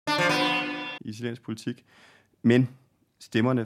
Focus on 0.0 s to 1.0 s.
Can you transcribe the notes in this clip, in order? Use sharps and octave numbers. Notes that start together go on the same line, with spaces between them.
D4
F3
B3